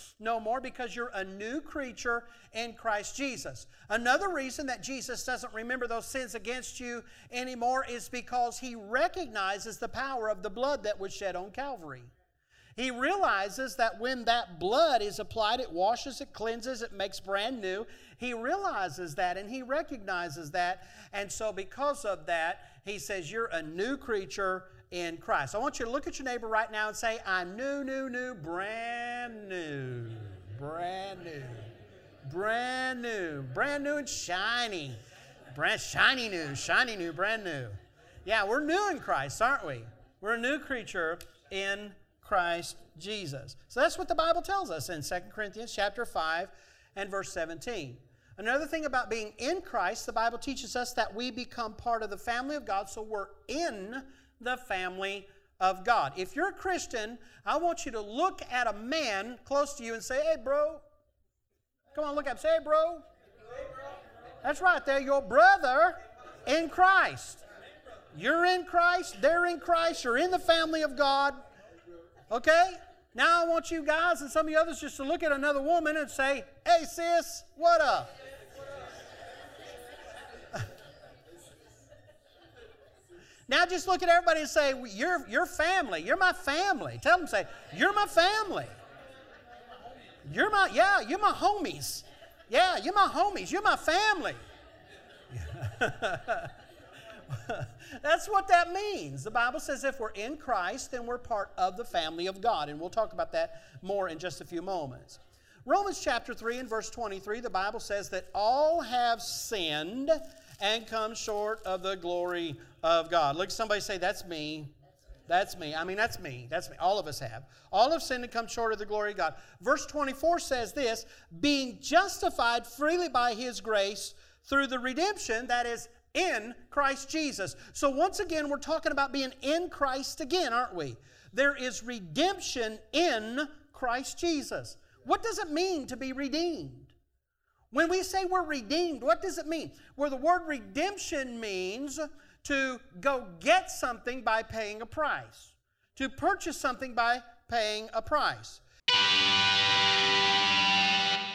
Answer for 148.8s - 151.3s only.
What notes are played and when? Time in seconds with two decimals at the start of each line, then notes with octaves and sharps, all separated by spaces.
148.89 G4 B4